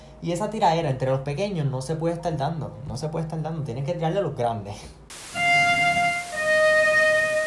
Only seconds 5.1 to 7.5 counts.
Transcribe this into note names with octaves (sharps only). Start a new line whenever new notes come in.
F5
D#5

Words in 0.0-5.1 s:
y esa tiradera entre los pequeños no se puede estar dando, no se puede estar dando, tienen que tirarle a los grandes,